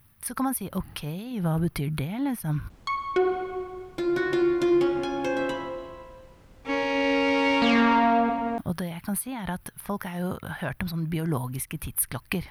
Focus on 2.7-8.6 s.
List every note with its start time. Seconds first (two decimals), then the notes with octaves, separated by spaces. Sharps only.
2.87 C#6
3.16 F#4
3.98 F4
4.16 F#4
4.33 F4
4.62 F4
4.81 C#4
5.03 G#5
5.24 C5
5.37 E5
5.49 B5
6.66 C#4 A#4
7.62 A#3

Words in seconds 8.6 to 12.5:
Og det jeg kan si er at folk har jo hørt om sånne biologiske tidsklokker.